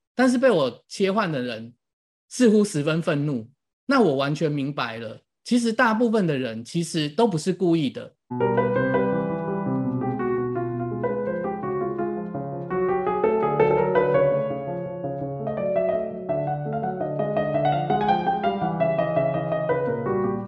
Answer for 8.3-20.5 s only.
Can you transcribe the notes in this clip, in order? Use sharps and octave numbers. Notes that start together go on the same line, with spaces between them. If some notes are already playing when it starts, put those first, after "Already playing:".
Already playing: B2
G3 A#4
G3 B4
C3 C5
G3 B4
E3
E3
G3
C3
B2
G#3 G4
B2 F#4
B2 F#4
B2 F4
B2
F4
G#3
B4
G#3
F3 C5
G#3 G4
C#3 F#4
G#3 F4
G#3 F4
F3
C#3
F3
F#3 F#4
F#3 G4
F#3 G#4
A3 A4
D3 G#4
F#3 A4
A4
F#3 A#4
D3 B4
C#3 C#5
A3
C#3
F3
F3
C#3
C#3
A3
D#5
F#3 D5
F#3 E5
D#5
A3 E5
F#3
D3 E5
D3 F#5
A3
F5
F#3 F#5
D3 D#5
G#3 D#5
D3 D#5
D3 E5
F#5
F3 F5
G#3 F#5
G#5
F3 G5
G#3 G5
G3 F5
E3 F#5
C#3 E5
E3 D#5
C#3 E5
E3 D#5
C#3 D#5
C#3 B4
A#2 A#4
G3 F#4
A#2 G4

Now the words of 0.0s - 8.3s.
但是被我切换的人似乎十分愤怒。那我完全明白了，其实大部分的人其实都不是故意的，